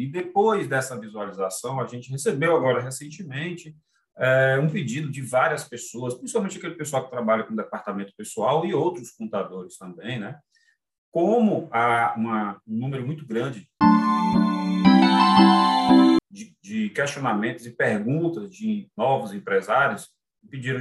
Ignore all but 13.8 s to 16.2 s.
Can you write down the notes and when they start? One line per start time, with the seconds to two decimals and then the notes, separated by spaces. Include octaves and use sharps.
13.81 F#3 A3 D4 A5 C6
14.33 F#3 A3 D4
14.85 G3 C4 E4 G5 B5
15.02 F#5 A5
15.20 A5 C6
15.37 G3 C4 E4 A5 C6
15.89 G3 C4 E4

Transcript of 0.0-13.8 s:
E depois dessa visualização, a gente recebeu agora recentemente é, um pedido de várias pessoas, principalmente aquele pessoal que trabalha com departamento pessoal e outros contadores também, né? Como há uma, um número muito grande